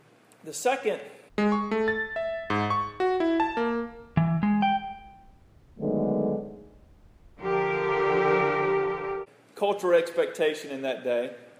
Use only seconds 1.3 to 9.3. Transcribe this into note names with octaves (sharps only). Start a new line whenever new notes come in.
G#3
C#6
A3
A6
E5
G#2
C#6
F#4
E4
A5
A#3
E3
G#3
G5
D3 D#3 F#3 G#3 A3 B3
D3 F3 G4 A#4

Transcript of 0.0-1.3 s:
The second